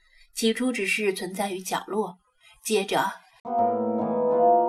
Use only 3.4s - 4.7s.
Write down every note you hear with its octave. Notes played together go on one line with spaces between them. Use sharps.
A#3 B3 G4
A2 A#3 A#4
E3 G#3 B3 D#4
A#3 F4 B4 A5